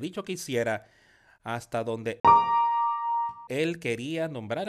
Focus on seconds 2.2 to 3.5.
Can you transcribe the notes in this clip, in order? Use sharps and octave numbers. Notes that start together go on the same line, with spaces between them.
A#5 D6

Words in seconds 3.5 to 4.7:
él quería nombrar